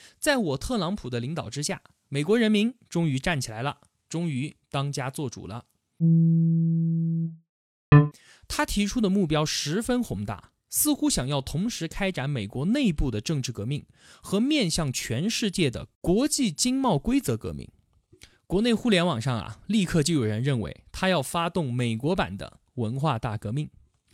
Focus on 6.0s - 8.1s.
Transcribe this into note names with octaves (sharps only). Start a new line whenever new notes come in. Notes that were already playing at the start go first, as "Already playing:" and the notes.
Already playing: E3
D3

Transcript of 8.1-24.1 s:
他提出的目标十分宏大，似乎想要同时开展美国内部的政治革命和面向全世界的国际经贸规则革命。国内互联网上啊，立刻就有人认为他要发动美国版的文化大革命。